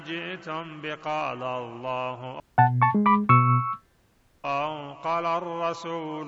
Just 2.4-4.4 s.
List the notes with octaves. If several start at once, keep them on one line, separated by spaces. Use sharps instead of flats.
B2 F#5 A5
A5 C#6
G#3
B5 D6
B2 C#6 E6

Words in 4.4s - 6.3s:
أو قال الرسول